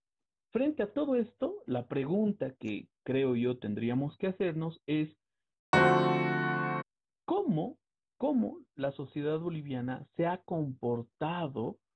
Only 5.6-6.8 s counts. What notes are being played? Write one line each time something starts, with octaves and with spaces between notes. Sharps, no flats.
D3 F3 A3 C4 F#4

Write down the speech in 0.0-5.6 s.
Frente a todo esto, la pregunta que creo yo tendríamos que hacernos es